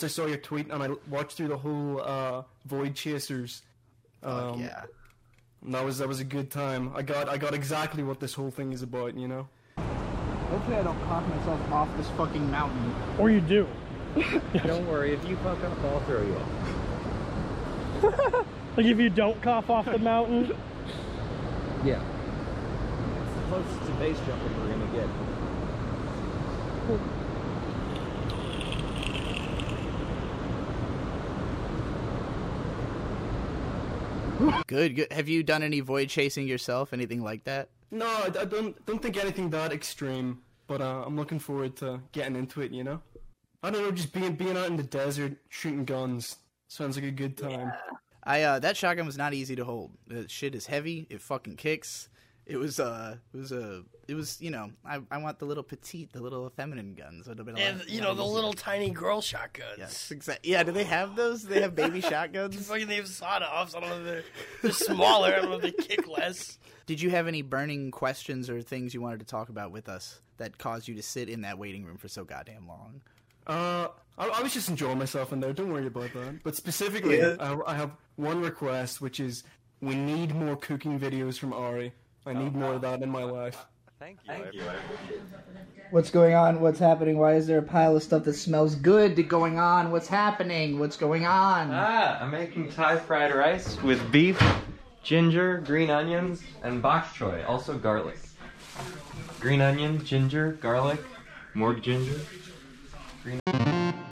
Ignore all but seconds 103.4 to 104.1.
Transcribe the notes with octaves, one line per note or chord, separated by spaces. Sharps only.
F#3
C3
A#2
D3
F3